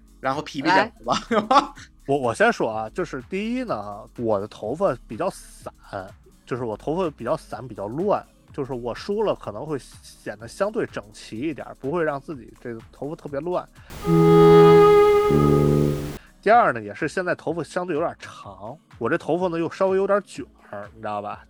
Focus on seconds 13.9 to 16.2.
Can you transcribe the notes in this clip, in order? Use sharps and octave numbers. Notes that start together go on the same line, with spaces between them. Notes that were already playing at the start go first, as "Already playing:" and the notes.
E3 G#4
D2